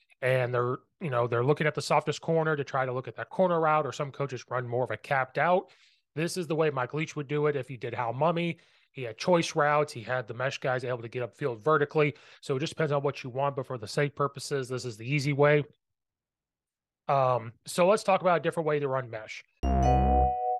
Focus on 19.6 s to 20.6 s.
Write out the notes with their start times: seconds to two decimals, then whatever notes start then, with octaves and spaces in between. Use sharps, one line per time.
19.63 C2 F5
19.83 B4 D#5 F#5